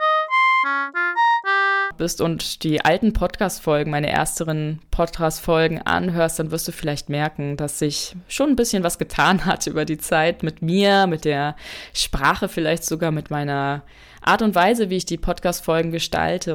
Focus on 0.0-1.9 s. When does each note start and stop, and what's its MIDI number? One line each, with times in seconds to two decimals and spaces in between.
0.01 0.23 75
0.31 0.61 84
0.65 0.85 61
0.96 1.11 65
1.17 1.36 82
1.46 1.87 67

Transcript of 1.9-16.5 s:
bist und die alten Podcast-Folgen, meine ersteren Podcast-Folgen anhörst, dann wirst du vielleicht merken, dass sich schon ein bisschen was getan hat über die Zeit mit mir, mit der Sprache, vielleicht sogar mit meiner Art und Weise, wie ich die Podcast-Folgen gestalte.